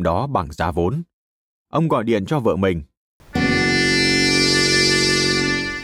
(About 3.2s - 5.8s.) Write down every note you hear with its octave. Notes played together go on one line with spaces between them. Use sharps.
F#1 B3 C#4 D4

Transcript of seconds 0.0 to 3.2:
đó bằng giá vốn. Ông gọi điện cho vợ mình.